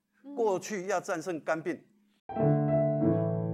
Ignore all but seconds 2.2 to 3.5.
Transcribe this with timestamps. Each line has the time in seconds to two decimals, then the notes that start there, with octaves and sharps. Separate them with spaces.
2.29 G5
2.36 D3 A3 E5
2.68 E5
3.01 A2 E3 A3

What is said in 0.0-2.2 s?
嗯、过去要战胜肝病，